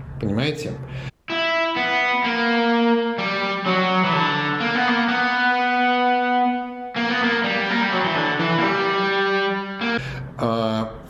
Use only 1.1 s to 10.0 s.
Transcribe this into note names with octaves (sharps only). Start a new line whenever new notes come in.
E4
B3
A#3
G3
F#3
E3
D3
A#3
B3
A#3
B3
A#3
B3
A#3
G3
A#3
G3
F#3
E3
D3
E3
A#3
G3
A#3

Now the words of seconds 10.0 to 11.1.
А,